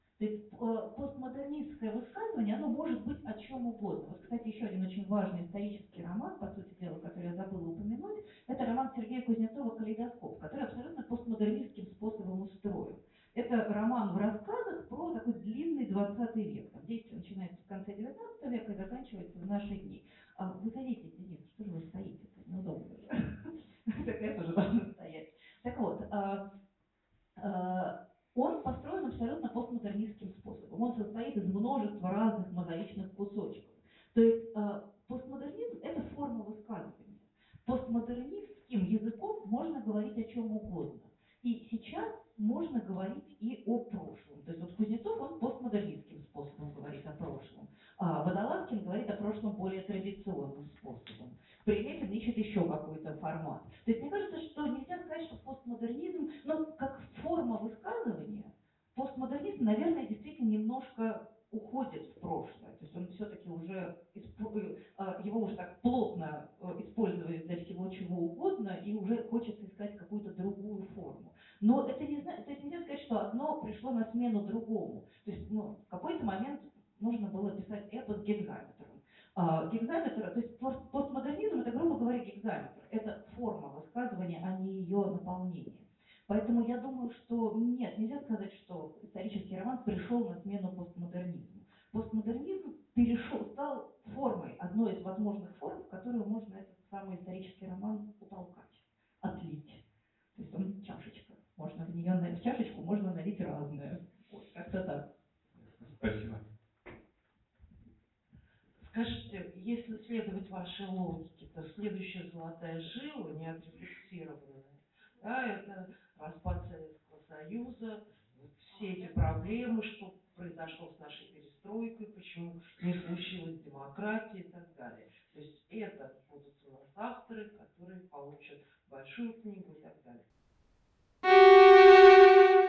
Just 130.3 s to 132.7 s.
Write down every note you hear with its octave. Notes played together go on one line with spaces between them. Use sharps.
F#4 G4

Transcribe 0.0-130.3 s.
То есть э, постмодернистское высказывание, оно может быть о чем угодно. Вот, кстати, еще один очень важный исторический роман, по сути дела, который я забыла упомянуть, это роман Сергея Кузнецова «Калейдоскоп», который абсолютно постмодернистским способом устроен. Это роман в рассказах про такой длинный 20 век. Там действие начинается в конце 19 века и заканчивается в наши дни. А вы садитесь, Денис, что же вы стоите? Это неудобно же. Так я тоже должна стоять. Так вот, а, а, он построен абсолютно постмодернистским способом. Он состоит из множества разных мозаичных кусочков. То есть а, постмодернизм– это форма высказывания. Постмодернистским языком можно говорить о чем угодно. И сейчас можно говорить и о прошлом. То есть вот Кузнецов, он постмодернистским способом говорит о прошлом. А Водолазкин говорит о прошлом более традиционным способом. Прилепин ищет еще какой-то формат. То есть мне кажется, что нельзя сказать, что постмодернизм, ну, как форма высказывания, постмодернизм, наверное, действительно немножко уходит в прошлое. То есть он все-таки уже, э, а, его уже так плотно э, использует для всего чего угодно, и уже хочется искать какую-то другую форму. Но это не, то есть нельзя сказать, что одно пришло на смену другому. То есть ну, в какой-то момент нужно было писать эпос гекзаметром. А, то есть постмодернизм, это, грубо говоря, гекзаметр. Это форма высказывания, а не ее наполнение. Поэтому я думаю, что нет, нельзя сказать, что исторический роман пришел на смену постмодернизму. Постмодернизм перешел, стал формой, одной из возможных форм, в которую можно этот самый исторический роман утолкать, отлить. То есть он чашечка. Можно в нее, в чашечку можно налить разное. Вот, как-то так. Спасибо. Скажите, если следовать вашей логике, то следующая золотая жила, не отрефлексированная, да, это распад Советского Союза, все эти проблемы, что произошло с нашей перестройкой, почему не случилась демократия и так далее. То есть это будут у нас авторы, которые получат большую книгу и так далее.